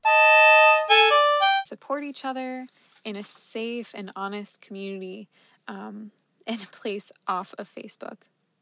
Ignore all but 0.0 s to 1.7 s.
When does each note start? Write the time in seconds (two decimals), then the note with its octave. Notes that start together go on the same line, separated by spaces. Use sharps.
0.06 D#5 A5
0.90 A4 G#5
1.11 D5
1.42 G5